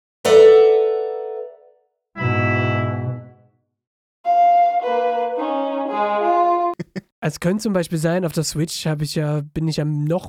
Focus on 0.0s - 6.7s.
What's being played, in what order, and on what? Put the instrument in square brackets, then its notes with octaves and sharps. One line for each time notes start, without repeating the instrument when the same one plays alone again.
[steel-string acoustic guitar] A4 B4 D5 E5 F#5 A#5
[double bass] G#2 B2 [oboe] E4
[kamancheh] F5
A#3 B4
C#4 D#4
G#3 G#4
F4